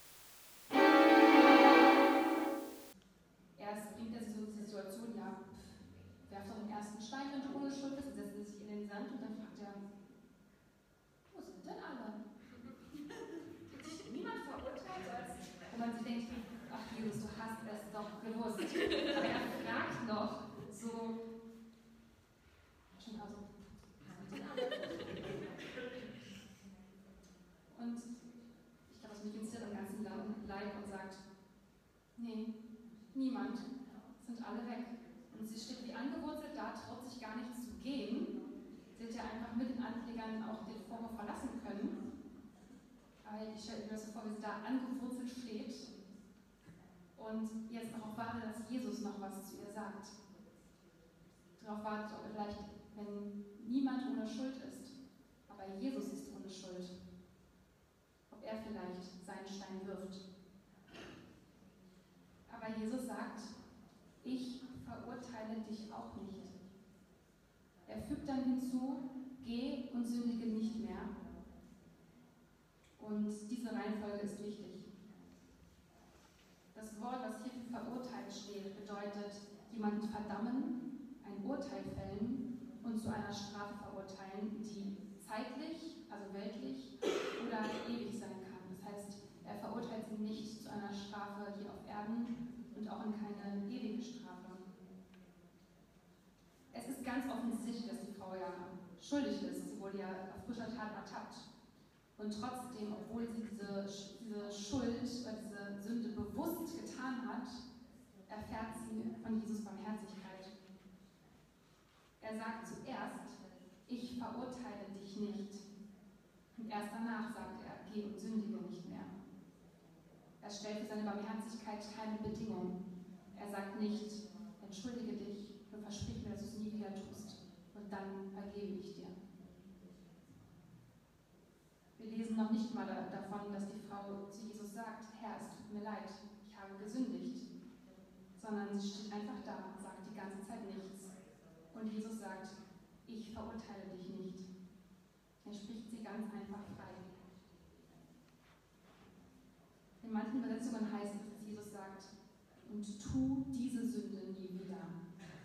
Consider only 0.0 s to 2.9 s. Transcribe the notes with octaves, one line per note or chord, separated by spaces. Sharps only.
B3 C#4 D#4 E4 G4 A4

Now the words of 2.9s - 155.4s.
Erst bringt er sie so in die Situation, ja, pff, werf doch den ersten Stein, wenn du ohne Schuld bist, und setzt sich in den Sand und dann fragt er, denn alle? Niemand verurteilt, als wenn man sich denkt, ach Jesus, du hast es doch gewusst. Aber er fragt noch so, schon also, wo? Und ich glaube, es mich inszeniert am ganzen Leib und sagt, nee, niemand, sind alle weg. Und sie steht wie angewurzelt da, traut sich gar nicht zu gehen. Hätte ja einfach mit den Anklägern auch den Vorhof verlassen können. Aber ich stelle mir das so vor, wie sie da angewurzelt steht und jetzt darauf wartet, dass Jesus noch was zu ihr sagt. Darauf wartet, ob er vielleicht, wenn niemand ohne Schuld ist, aber Jesus ist ohne Schuld, ob er vielleicht seinen Stein wirft. Aber Jesus sagt, ich verurteile dich auch nicht. Er fügt dann hinzu, geh und sündige nicht mehr. Und diese Reihenfolge ist wichtig. Das Wort, was hier für verurteilt steht, bedeutet jemanden verdammen, ein Urteil fällen und zu einer Strafe verurteilen, die zeitlich, also weltlich oder ewig sein kann. Das heißt, er verurteilt sie nicht zu einer Strafe hier auf Erden und auch in keine ewige Strafe. Es ist ganz offensichtlich, dass die Frau ja schuldig ist. Sie wurde ja auf frischer Tat ertappt. Und trotzdem, obwohl sie diese, diese Schuld diese Sünde bewusst getan hat, erfährt sie von Jesus Barmherzigkeit. Er sagt zuerst, ich verurteile dich nicht. Und erst danach sagt er, geh und sündige nicht mehr. Er stellt für seine Barmherzigkeit keine Bedingung. Er sagt nicht, entschuldige dich versprich mir, dass du es nie wieder tust. Und dann vergebe ich dir. Wir lesen noch nicht mal davon, dass die Frau zu Jesus sagt, Herr, es tut mir leid, ich habe gesündigt. Sondern sie steht einfach da und sagt die ganze Zeit nichts. Und Jesus sagt, ich verurteile dich nicht. Er spricht sie ganz einfach frei. In manchen Übersetzungen heißt es, dass Jesus sagt, und tu diese Sünde nie wieder.